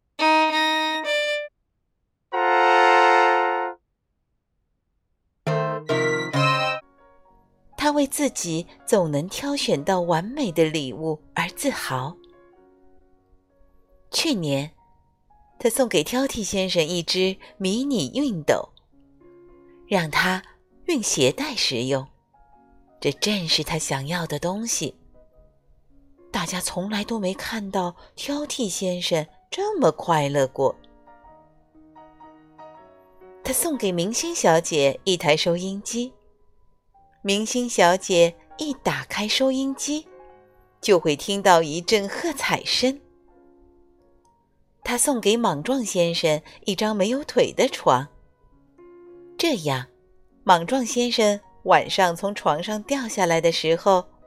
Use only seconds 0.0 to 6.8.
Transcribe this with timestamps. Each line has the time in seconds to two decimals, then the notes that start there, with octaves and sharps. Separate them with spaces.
0.19 D#4
0.51 D#4 A#6
1.05 D5
2.34 F4 A4 C5 F#5 A#5
5.47 D#3 A3 C5
5.89 C3 D#3 F3 A#4 B6
6.33 C#3 C5 D#5 G5 C6 E6 A#6